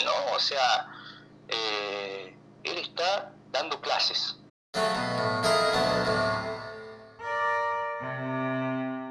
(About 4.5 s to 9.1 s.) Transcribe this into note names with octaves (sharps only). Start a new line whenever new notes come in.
C#3 F#3 A3 C4 C#4
B2
A2
F2 E4 G#4 A#4 D#5 A#5
D2 B2 F#3 A5
A2 C3
A#4 D5
C3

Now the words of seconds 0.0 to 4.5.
¿no? O sea, él está dando clases